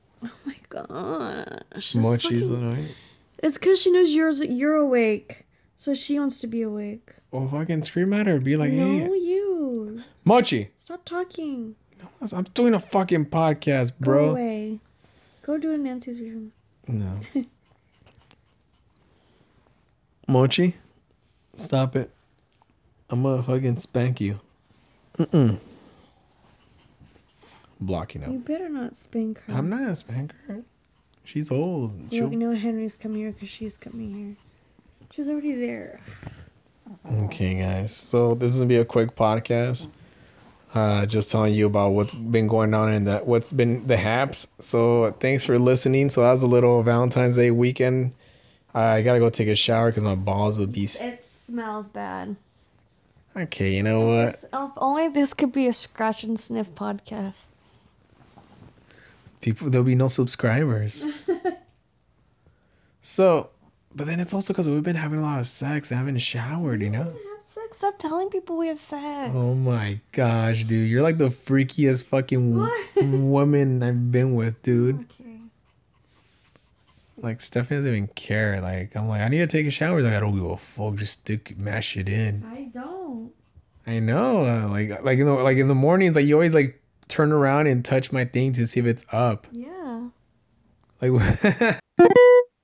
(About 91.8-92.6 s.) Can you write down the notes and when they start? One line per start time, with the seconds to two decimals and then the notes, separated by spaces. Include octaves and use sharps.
91.99 F4
92.05 A#4
92.10 G4
92.16 B4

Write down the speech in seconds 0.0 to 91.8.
Oh my gosh. It's Mochi's fucking- annoying. It's because she knows you're you're awake, so she wants to be awake. Well, fucking scream at her. Be like, "Hey, No, you. Mochi." Stop talking. I'm doing a fucking podcast, Go bro. away. Go do it in Nancy's room. No. Mochi, stop it. I'm gonna fucking spank you. Mm-mm. Blocking You better not spank her. I'm not gonna spank her. She's old. You know Henry's coming here because she's coming here. She's already there. Okay, guys. So this is gonna be a quick podcast. Uh, just telling you about what's been going on in that what's been the haps. So thanks for listening. So that was a little Valentine's Day weekend. I gotta go take a shower because my balls will be. s- It smells bad. Okay, you know what? Oh, if only this could be a scratch and sniff podcast. People, there'll be no subscribers. so, but then it's also because we've been having a lot of sex. I haven't showered, you know. Have sex. Stop telling people we have sex. Oh my gosh, dude, you're like the freakiest fucking What? woman I've been with, dude. Okay. Like Stephanie doesn't even care. Like I'm like, I need to take a shower. Like I don't give a fuck. Just stick, mash it in. I don't. I know. uh, like like in the like in the mornings, like you always like turn around and touch my thing to see if it's up. Yeah. Like,